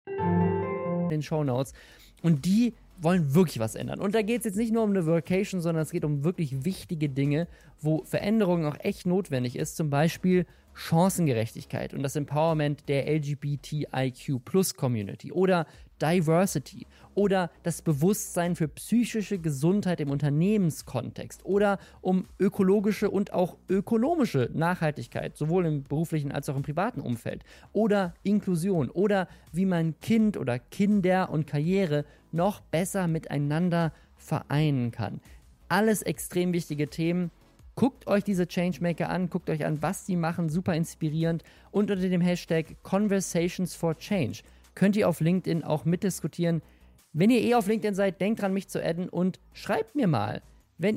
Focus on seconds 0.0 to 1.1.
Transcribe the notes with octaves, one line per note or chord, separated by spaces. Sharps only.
G4
G2 F3 A4
G4
C5
F3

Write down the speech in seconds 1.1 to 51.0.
den Show Notes. Und die wollen wirklich was ändern. Und da geht es jetzt nicht nur um eine Vacation, sondern es geht um wirklich wichtige Dinge, wo Veränderungen auch echt notwendig ist. Zum Beispiel Chancengerechtigkeit und das Empowerment der LGBTIQ Plus Community oder Diversity oder das Bewusstsein für psychische Gesundheit im Unternehmenskontext oder um ökologische und auch ökonomische Nachhaltigkeit, sowohl im beruflichen als auch im privaten Umfeld oder Inklusion oder wie man Kind oder Kinder und Karriere noch besser miteinander vereinen kann. Alles extrem wichtige Themen, Guckt euch diese Changemaker an, guckt euch an, was sie machen, super inspirierend. Und unter dem Hashtag Conversations for Change könnt ihr auf LinkedIn auch mitdiskutieren. Wenn ihr eh auf LinkedIn seid, denkt dran, mich zu adden und schreibt mir mal, wenn